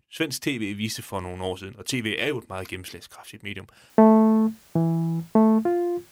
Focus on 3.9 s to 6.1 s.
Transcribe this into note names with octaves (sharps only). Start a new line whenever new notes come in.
A3
E3
A3
F4